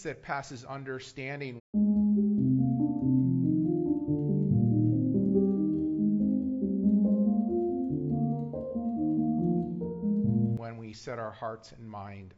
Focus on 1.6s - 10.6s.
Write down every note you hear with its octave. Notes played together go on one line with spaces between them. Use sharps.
G#3
G#3
G4
C3
A#3
D4
C3
F3
D#3
F4
D4
D3
G3
A#2
D#3
C4
G3
G4
D#3
D#3
G#3
C4
C4
G3
G#3
C5
A#3
F4
C4
D3
A#3
A#4
C5
A#3
D#3
A#3
F3
F3
A#4
G#3
A#2